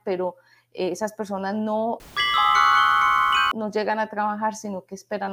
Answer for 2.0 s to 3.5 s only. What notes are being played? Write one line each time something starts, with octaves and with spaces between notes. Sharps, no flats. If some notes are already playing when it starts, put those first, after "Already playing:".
D6 G#6 B6 C7 F#7
G#5 C6 D#6 E6
C#6 F6 F#6 C#7
F#6 C#7 G7
C6 C#7
G6 D#7 F#7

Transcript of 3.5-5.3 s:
no llegan a trabajar, sino que esperan